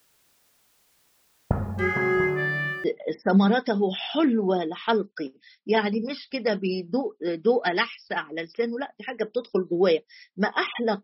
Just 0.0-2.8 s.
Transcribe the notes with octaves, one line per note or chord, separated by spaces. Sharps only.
F#2 G#3 A3
F#3 G#4
C3 G#3 A3
D3 E3 G3
D5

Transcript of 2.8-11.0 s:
ثمرته حلوة لحلقي. يعني مش كده بيدوق دوقة لحسة على لسانه لا دي حاجة بتدخل جواه. ما أحلى